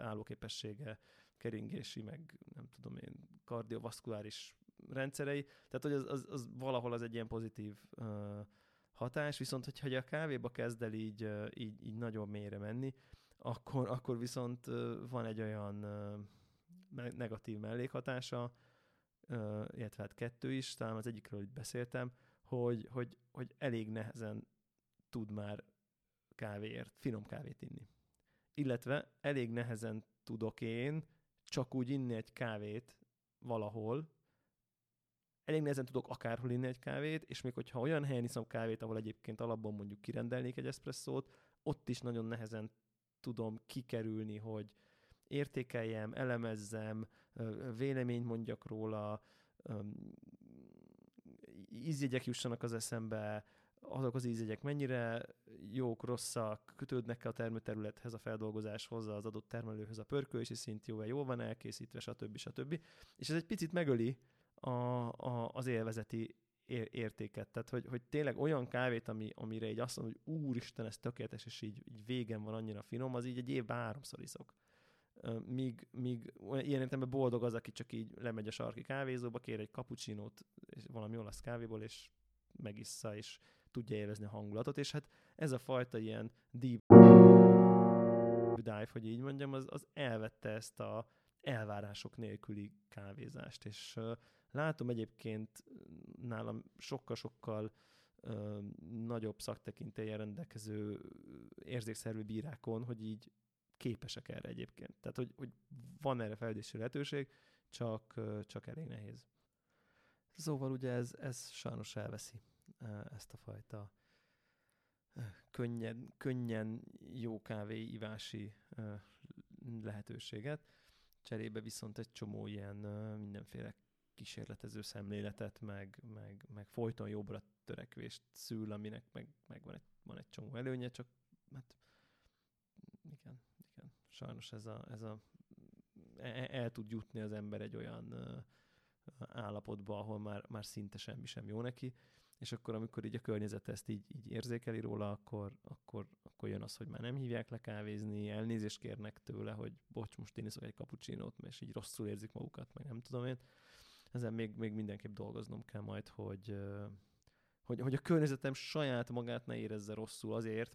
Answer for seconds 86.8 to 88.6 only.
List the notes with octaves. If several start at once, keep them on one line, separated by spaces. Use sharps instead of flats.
A#2 F#3 A#3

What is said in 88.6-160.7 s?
dive, hogy így mondjam, az, az elvette ezt a elvárások nélküli kávézást, és látom egyébként nálam sokkal-sokkal nagyobb szaktekintélyen rendelkező érzékszervű bírákon, hogy így képesek erre egyébként. Tehát, hogy, hogy van erre fejlődési lehetőség, csak, csak elég nehéz. Szóval ugye ez, ez sajnos elveszi ezt a fajta könnyen, könnyen jó kávéivási lehetőséget. Cserébe viszont egy csomó ilyen mindenféle kísérletező szemléletet, meg, meg, meg folyton jobbra törekvést szül, aminek meg, meg van, egy, van egy csomó előnye, csak hát igen, igen. Sajnos ez a, ez a el, el tud jutni az ember egy olyan állapotba, ahol már, már szinte semmi sem jó neki, és akkor amikor így a környezet ezt így, így érzékeli róla, akkor, akkor, akkor jön az, hogy már nem hívják le kávézni, elnézést kérnek tőle, hogy bocs, most én iszok egy kapucsinót, és így rosszul érzik magukat, meg nem tudom én. Ezen még, még mindenképp dolgoznom kell majd, hogy, hogy, hogy a környezetem saját magát ne érezze rosszul azért,